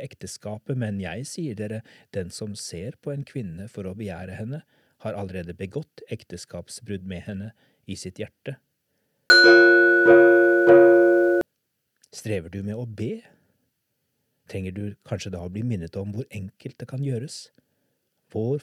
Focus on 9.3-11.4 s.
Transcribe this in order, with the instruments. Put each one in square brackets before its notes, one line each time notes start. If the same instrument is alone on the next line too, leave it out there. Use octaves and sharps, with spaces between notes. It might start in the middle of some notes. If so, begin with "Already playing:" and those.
Already playing: [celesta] F4 A#4 C#5 F5 [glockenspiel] F#6
[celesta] F4 A#4 C#5 F5
F4 A#4 C#5 F5
F4 A#4 C#5 F5